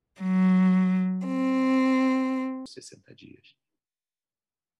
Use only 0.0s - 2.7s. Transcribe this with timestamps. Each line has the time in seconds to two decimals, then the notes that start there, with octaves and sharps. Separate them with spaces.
0.20 F#3
1.27 C4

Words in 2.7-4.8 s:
de 60 dias.